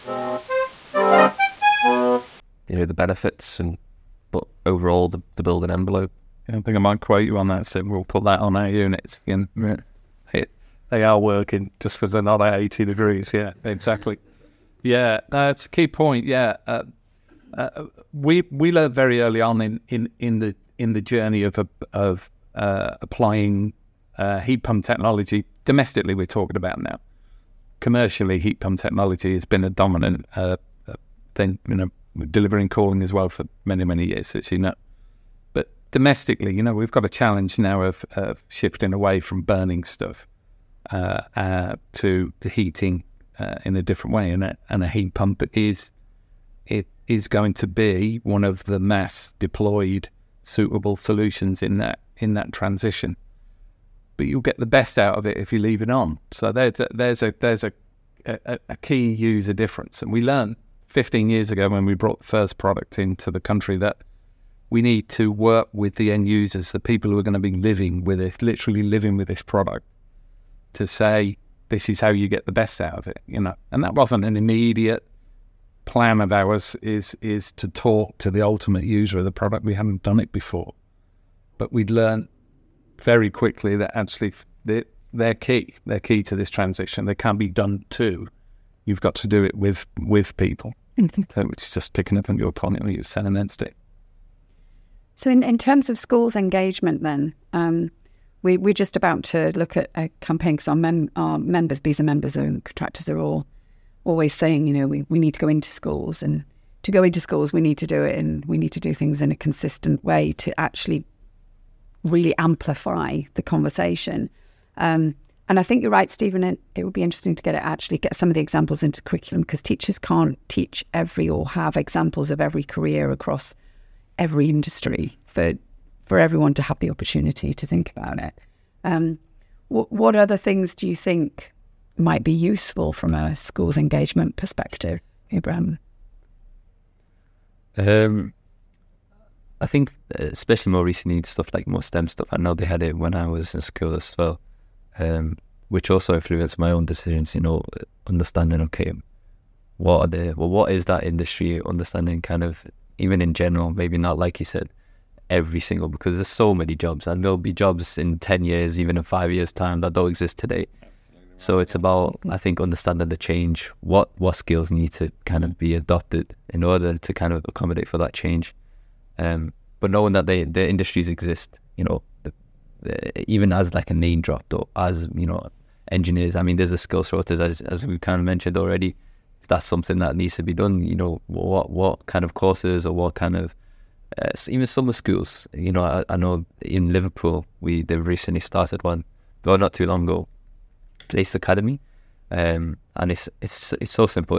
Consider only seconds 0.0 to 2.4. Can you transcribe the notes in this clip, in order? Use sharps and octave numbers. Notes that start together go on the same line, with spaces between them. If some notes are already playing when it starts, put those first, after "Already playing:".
B2 G#3 C4
C5
D3 G3 C4 D5
F5
D#5
G5
G#5
B2 B3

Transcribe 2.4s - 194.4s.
you know, the benefits and, but overall the, the building envelope. Yeah, I think I might quote you on that, so we'll put that on our units. It, they are working just because they're not at 80 degrees. Yeah, exactly. Yeah, that's a key point. Yeah, uh, uh, we we learned very early on in, in, in the in the journey of of uh, applying uh, heat pump technology domestically. We're talking about now. Commercially, heat pump technology has been a dominant uh, thing. You know, delivering cooling as well for many many years, as you know. But domestically, you know, we've got a challenge now of, of shifting away from burning stuff uh, to the heating uh, in a different way, and a, and a heat pump is it is going to be one of the mass deployed suitable solutions in that in that transition. But you'll get the best out of it if you leave it on. So there's a, there's a there's a, a, a key user difference, and we learned 15 years ago when we brought the first product into the country that we need to work with the end users, the people who are going to be living with it, literally living with this product, to say this is how you get the best out of it, you know. And that wasn't an immediate plan of ours. Is is to talk to the ultimate user of the product. We hadn't done it before, but we'd learned very quickly that actually they're, they're key. They're key to this transition. They can be done too. You've got to do it with with people. Which is just picking up on your point what you said against it. So, in, in terms of schools engagement, then, um, we, we're just about to look at a campaign because our, mem- our members, BESA members and contractors are all always saying, you know, we, we need to go into schools and to go into schools, we need to do it and we need to do things in a consistent way to actually really amplify the conversation. Um, and I think you're right, Stephen. It, it would be interesting to get it actually get some of the examples into curriculum because teachers can't teach every or have examples of every career across every industry for for everyone to have the opportunity to think about it. Um, what, what other things do you think might be useful from a schools engagement perspective, Ibrahim? Um, I think, uh, especially more recently, stuff like more STEM stuff. I know they had it when I was in school as well, um, which also influenced my own decisions. You know, understanding okay, what are the well, what is that industry? Understanding kind of even in general, maybe not like you said, every single because there's so many jobs and there'll be jobs in 10 years even in five years time that don't exist today. So it's about i think understanding the change what what skills need to kind of be adopted in order to kind of accommodate for that change. Um, but knowing that they the industries exist you know the, the, even as like a name drop or as you know engineers i mean there's a skill shortage as, as we kind of mentioned already. If that's something that needs to be done you know what what kind of courses or what kind of uh, even summer schools. You know, I, I, know in Liverpool we they've recently started one, well, not too long ago, Place Academy, um, and it's it's it's so simple.